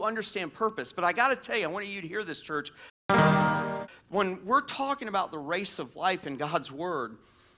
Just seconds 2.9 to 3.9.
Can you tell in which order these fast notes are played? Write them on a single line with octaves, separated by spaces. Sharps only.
G3 A#3 D#3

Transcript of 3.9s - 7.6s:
When we're talking about the race of life in God's Word,